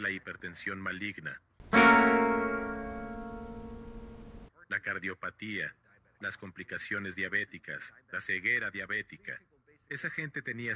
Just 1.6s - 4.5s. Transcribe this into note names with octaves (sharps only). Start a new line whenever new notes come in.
A3 A#3 C#4 F#4 A#4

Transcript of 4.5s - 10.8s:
la cardiopatía, las complicaciones diabéticas, la ceguera diabética. Esa gente tenía